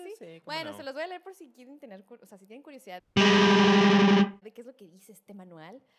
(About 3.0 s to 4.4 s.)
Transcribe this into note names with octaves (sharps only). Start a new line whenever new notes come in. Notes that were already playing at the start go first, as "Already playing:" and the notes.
G3 G#3